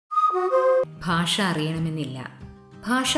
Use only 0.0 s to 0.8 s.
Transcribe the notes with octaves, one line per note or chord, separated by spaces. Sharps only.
D#6
F#4
C5